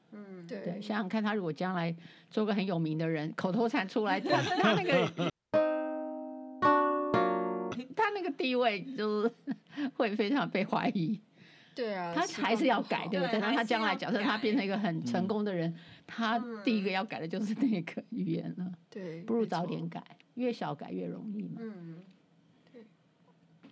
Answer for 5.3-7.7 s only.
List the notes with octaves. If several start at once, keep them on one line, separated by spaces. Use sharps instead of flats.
C4 D#4
D4 F#4
F#3 A#3 F4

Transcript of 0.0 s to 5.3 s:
嗯，对，对，想想看他如果将来做个很有名的人，口头禅出来，他他那个